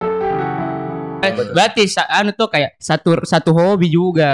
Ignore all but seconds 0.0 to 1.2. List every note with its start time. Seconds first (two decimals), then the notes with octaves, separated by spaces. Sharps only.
0.01 F#2 A4
0.21 G4
0.30 C#3 E3
0.39 F#4
0.57 F#2 E4
0.85 C#3 E3